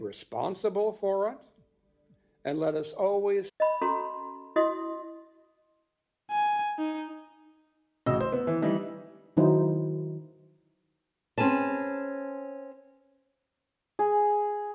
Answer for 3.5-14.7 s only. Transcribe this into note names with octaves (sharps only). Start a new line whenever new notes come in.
D#5 B5
C#4 F#4 A4 A#5 C6
E4 F#4 D#5 C6 D#6
G#5
D#4
A1 C#3 F#4 D#5 E6
C5
B3
E3
E3 G3 D#4
D#3 F#3 D#4 E4 C5
C4 C#4 G#4 B4 A5
G#4